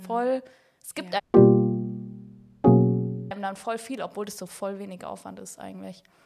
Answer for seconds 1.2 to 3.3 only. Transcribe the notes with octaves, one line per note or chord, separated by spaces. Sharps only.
B2 G3 A#3 F4 G4
B2 F#3 A#3 C#4 F#4 G#4